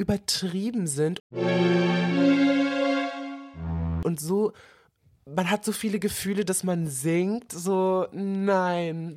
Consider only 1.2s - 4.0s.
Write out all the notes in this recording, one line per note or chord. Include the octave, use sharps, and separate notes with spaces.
B2 F3 A4 C#5 G5
C#4 C5 C#5 F5
E2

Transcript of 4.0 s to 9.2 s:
und so, man hat so viele Gefühle, dass man singt, so, nein,